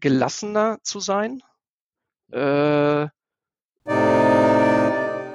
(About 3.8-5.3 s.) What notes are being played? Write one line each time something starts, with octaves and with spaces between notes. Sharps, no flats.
A2 C3 D#4 D5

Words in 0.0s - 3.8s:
gelassener zu sein. Äh,